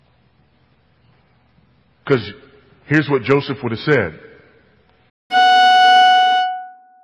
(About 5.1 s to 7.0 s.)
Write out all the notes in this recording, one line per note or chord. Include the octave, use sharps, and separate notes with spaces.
F#5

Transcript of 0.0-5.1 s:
Because here's what Joseph would have said.